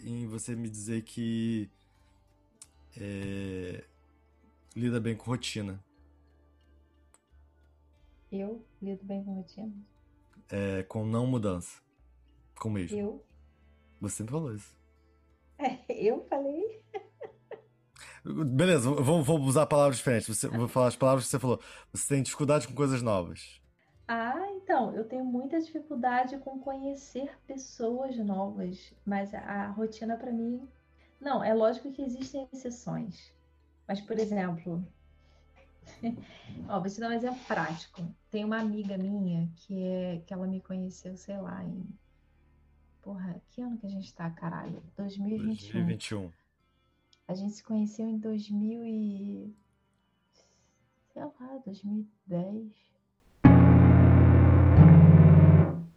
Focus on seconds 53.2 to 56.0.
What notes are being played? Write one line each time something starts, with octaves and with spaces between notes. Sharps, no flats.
F2 B2 F3 C#4
F#2 D3 E3